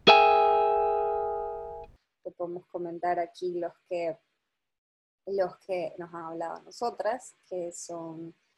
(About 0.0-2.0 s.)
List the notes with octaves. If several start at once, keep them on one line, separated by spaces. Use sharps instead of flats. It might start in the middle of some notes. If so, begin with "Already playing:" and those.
G#4 A#4 E5 G5 G#5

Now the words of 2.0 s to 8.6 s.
Te podemos comentar aquí los que los que nos han hablado a nosotras, que son